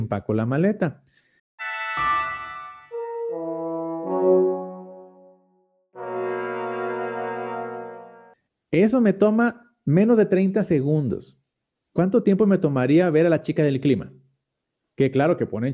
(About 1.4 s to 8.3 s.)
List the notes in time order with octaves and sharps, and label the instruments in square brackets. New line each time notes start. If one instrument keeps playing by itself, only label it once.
[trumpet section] E5 F#5 A5
[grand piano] D6
[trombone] A#4
E3
[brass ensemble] F#3 [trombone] C#4
[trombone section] B2 F#3 A#3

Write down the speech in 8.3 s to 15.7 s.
Eso me toma menos de 30 segundos. ¿Cuánto tiempo me tomaría ver a la chica del clima? Que claro que ponen